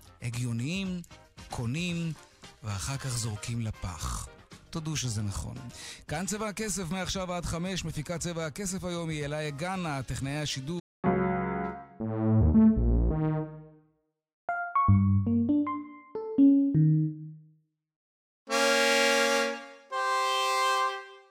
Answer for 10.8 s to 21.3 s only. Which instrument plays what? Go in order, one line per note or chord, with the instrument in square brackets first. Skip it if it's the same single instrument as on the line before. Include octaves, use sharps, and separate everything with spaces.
[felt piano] C#2 F#3
[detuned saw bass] A2
D#2
A3
A#1
D#3
[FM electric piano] F5
C#6
G2
A#3
D4
C6
A4
C#4
D#3
[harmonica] A#3 C#4
G4 C5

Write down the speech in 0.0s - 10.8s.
הגיוניים, קונים, ואחר כך זורקים לפח. תודו שזה נכון. כאן צבע הכסף מעכשיו עד חמש, מפיקה צבע הכסף היום היא אליה גאנה, טכנאי השידור